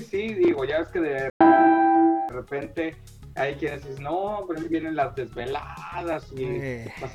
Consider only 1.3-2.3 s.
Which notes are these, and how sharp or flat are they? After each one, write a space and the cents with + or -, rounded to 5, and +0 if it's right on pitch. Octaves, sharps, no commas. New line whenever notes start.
E4 +0 G5 +0